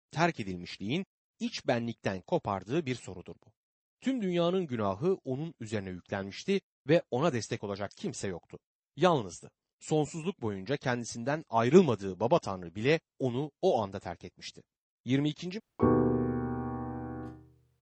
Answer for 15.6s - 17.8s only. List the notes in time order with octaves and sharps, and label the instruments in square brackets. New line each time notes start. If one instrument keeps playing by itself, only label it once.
[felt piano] D#2 B2 B3 G4 A4 C#6